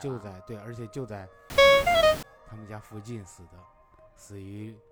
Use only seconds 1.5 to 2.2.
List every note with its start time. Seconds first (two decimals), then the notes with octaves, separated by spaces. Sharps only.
1.58 C#5
1.87 F5
1.94 E5
2.03 D#5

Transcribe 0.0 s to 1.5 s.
就在对，而且就在